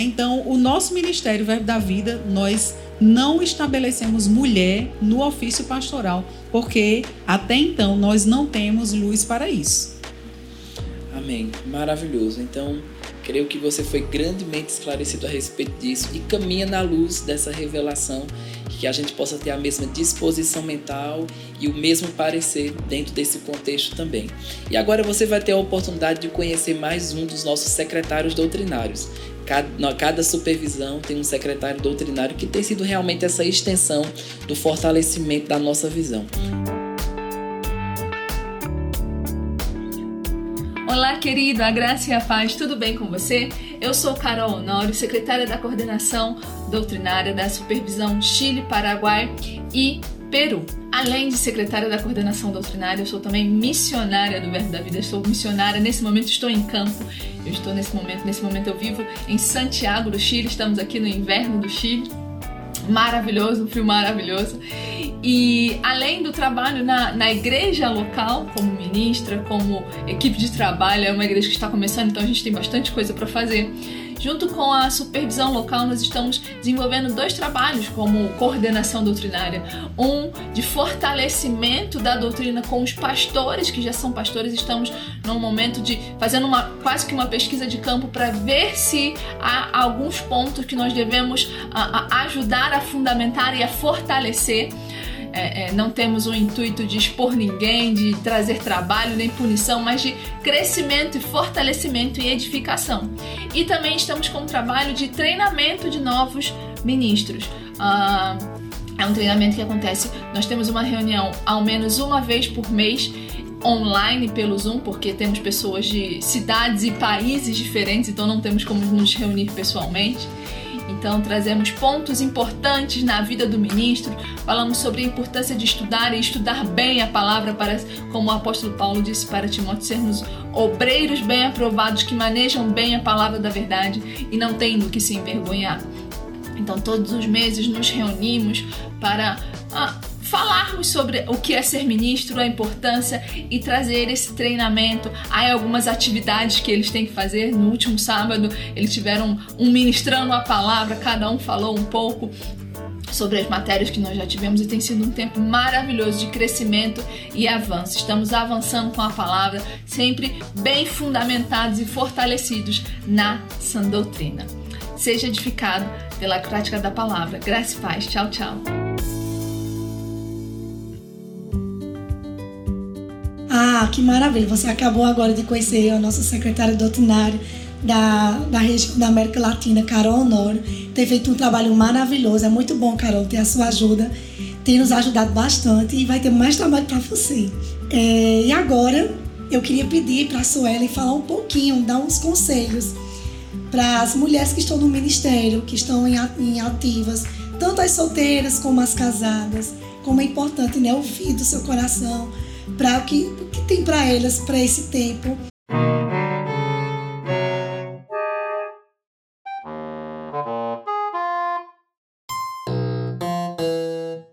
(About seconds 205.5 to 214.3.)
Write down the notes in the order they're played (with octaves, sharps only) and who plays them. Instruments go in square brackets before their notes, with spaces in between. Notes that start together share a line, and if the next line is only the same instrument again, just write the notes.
[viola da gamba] B2 D#3 A#3
D3 F#3 G3
C#3 A4
C3 F#3 C#5
[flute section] G4 G#4 D#5 A5
[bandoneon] G5
D#2
D3
A#2
G#4
F4
[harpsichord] C6
B1
F3
E3